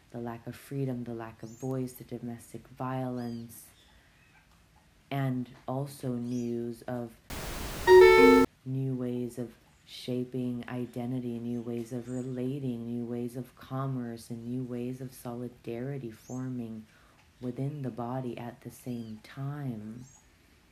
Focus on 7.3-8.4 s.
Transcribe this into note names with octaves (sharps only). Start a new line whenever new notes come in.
F#4 A#5
A4
C4 A#4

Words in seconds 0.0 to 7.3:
the lack of freedom, the lack of voice, the domestic violence, and also news of